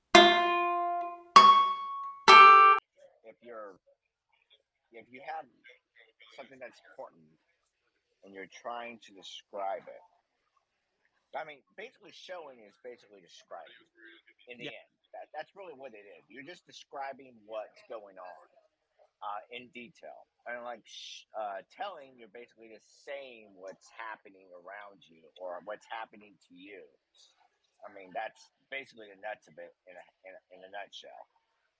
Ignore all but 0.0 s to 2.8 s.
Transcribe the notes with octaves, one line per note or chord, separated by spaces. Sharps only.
F4
C#6
G4 A4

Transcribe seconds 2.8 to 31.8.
if you're if you have something that's important and you're trying to describe it, I mean, basically showing is basically describing. In the Yeah. end, that, that's really what it is. You're just describing what's going on uh, in detail, and like sh- uh, telling, you're basically just saying what's happening around you or what's happening to you. I mean, that's basically the nuts of it in a, in a, in a nutshell.